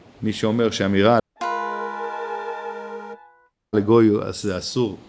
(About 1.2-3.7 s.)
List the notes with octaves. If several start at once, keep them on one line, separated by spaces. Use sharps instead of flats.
G#3 F4 A#4 B4 G#5 A5